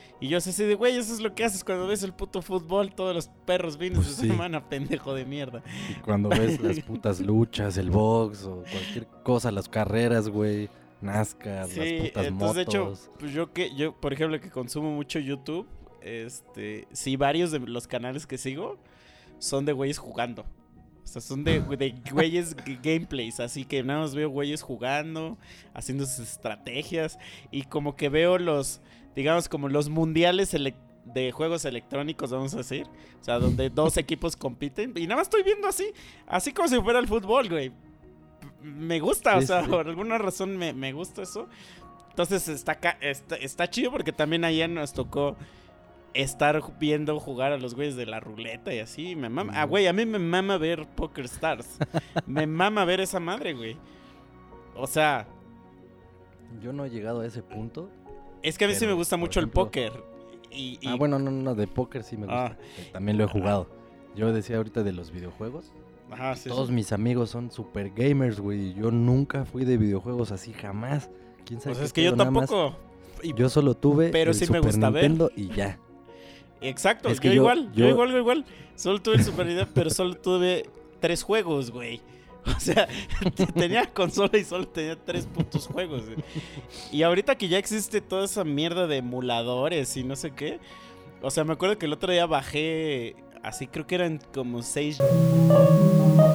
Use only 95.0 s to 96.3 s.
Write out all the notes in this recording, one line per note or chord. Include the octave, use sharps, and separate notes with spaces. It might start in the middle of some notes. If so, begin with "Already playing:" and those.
Already playing: C3 C#5
E3
E3
D5
D#3 C#5
G3
D#3
D#5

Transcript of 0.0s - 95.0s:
Y yo sé así de, güey, eso es lo que haces cuando ves el puto fútbol, todos los perros vinos Pues sí. semana, pendejo de mierda. Y cuando ves las putas luchas, el box o cualquier cosa, las carreras, güey. NASCAR, Sí, las putas entonces de hecho, pues yo que, yo, por ejemplo, que consumo mucho YouTube, este, sí, varios de los canales que sigo son de güeyes jugando. O sea, son de, de güeyes gameplays, así que nada más veo güeyes jugando, haciendo sus estrategias y como que veo los, digamos, como los mundiales de juegos electrónicos, vamos a decir. O sea, donde dos equipos compiten y nada más estoy viendo así, así como si fuera el fútbol, güey. Me gusta, o sea, sí. por alguna razón me, me gusta eso. Entonces está, está, está chido porque también ayer nos tocó estar viendo jugar a los güeyes de la ruleta y así. Me mama. Ah, güey, a mí me mama ver Poker Stars. me mama ver esa madre, güey. O sea, Yo no he llegado a ese punto. es que a mí sí me gusta mucho ejemplo- el póker. Y, y- Ah, bueno, no, no, de póker sí me gusta. Ah. También lo he jugado. Yo decía ahorita de los videojuegos. Ajá, sí, Todos sí. mis amigos son super gamers, güey. Yo nunca fui de videojuegos así, jamás. ¿Quién sabe Pues qué es que yo más tampoco. Yo solo tuve Pero el sí me gusta ver. Nintendo y ya. Exacto, Es que yo, yo- igual, yo, yo- igual, yo igual. Solo tuve el Super Nintendo, pero solo tuve tres juegos, güey. O sea, tenía consola y solo tenía tres putos juegos. güey. Y ahorita que ya existe toda esa mierda de emuladores y no sé qué. O sea, me acuerdo que el otro día bajé, así creo que eran como 6